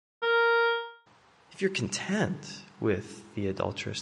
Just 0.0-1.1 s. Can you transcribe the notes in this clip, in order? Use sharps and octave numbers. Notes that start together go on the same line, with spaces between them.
A#4